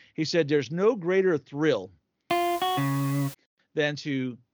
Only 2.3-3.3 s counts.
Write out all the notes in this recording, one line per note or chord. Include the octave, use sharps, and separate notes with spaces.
F4
F#4
C#3